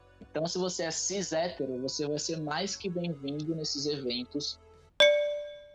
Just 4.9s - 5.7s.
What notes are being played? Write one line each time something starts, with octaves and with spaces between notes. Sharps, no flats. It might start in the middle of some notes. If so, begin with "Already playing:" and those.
D5 C#7